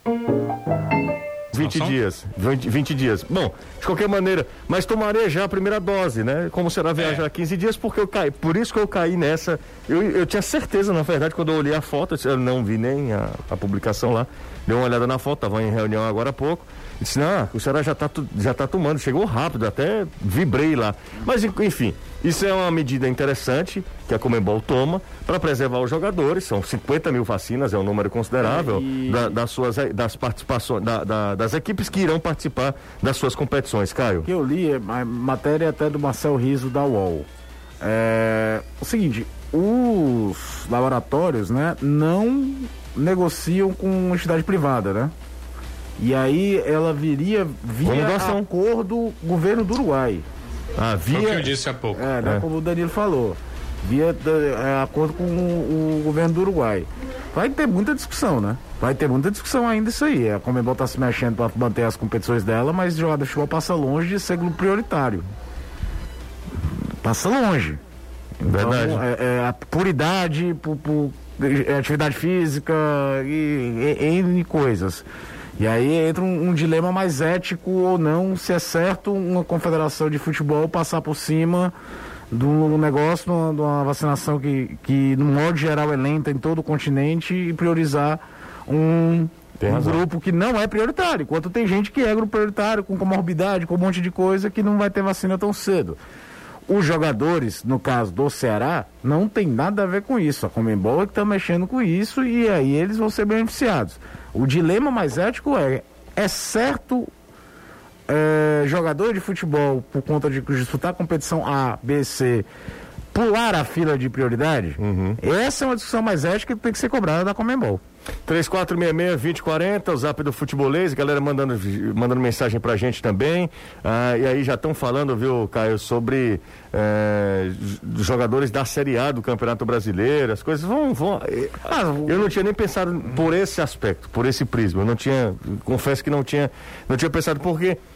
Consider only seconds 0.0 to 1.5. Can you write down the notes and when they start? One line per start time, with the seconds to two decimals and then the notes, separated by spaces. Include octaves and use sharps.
0.06 A#3
0.27 A#2 C#3 C#4 D4 G#4
0.49 G5
0.66 D#2 G#2 E5
0.91 E2 C#3 G#3 A5 C7 E7
1.08 D5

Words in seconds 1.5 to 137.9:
20 dias. 20, 20, dias. Bom, de qualquer maneira, mas tomarei já a primeira dose, né? Como será viajar é. 15 dias, porque eu caí. Por isso que eu caí nessa. Eu, eu tinha certeza, na verdade, quando eu olhei a foto, eu não vi nem a, a publicação lá. Dei uma olhada na foto, estava em reunião agora há pouco. Disse, não, o Ceará já está já tá tomando, chegou rápido, até vibrei lá. Mas enfim, isso é uma medida interessante que a Comembol toma para preservar os jogadores. São 50 mil vacinas, é um número considerável é, e... da, das suas das participações da, da, das equipes que irão participar das suas competições, Caio. que eu li é matéria até do Marcel Riso da UOL. É, o seguinte, os laboratórios, né, não negociam com entidade privada, né? E aí ela viria via acordo governo do Uruguai. Ah, via. Foi o que eu disse há pouco. É, né, é. como o Danilo falou. Via é, acordo com o, o, governo do Uruguai. Vai ter muita discussão, né? Vai ter muita discussão ainda isso aí. A Comembol tá se mexendo para manter as competições dela, mas o jogador de futebol passa longe de ser grupo prioritário. Passa longe. Verdade. Então, é, é, a puridade, por, por, atividade física e, e, e coisas. E aí entra um, um, dilema mais ético ou não, se é certo uma confederação de futebol passar por cima de um negócio, de uma vacinação que, que no modo geral é lenta em todo o continente e priorizar um, um grupo que não é prioritário. Enquanto tem gente que é grupo prioritário, com comorbidade, com um monte de coisa, que não vai ter vacina tão cedo. Os jogadores, no caso do Ceará, não tem nada a ver com isso. A Comembol é que está mexendo com isso e aí eles vão ser beneficiados. O dilema mais ético é: é certo é, jogador de futebol, por conta de disputar competição A, B, C, pular a fila de prioridade, uhum. essa é uma discussão mais ética que tem que ser cobrada da Comembol. 3466-2040, o zap do futebolês, galera mandando, mandando mensagem pra gente também. Ah, e aí já estão falando, viu, Caio, sobre eh, jogadores da Série A do Campeonato Brasileiro, as coisas vão. vão eh, ah, eu não tinha nem pensado por esse aspecto, por esse prisma. Eu não tinha, confesso que não tinha, não tinha pensado, porque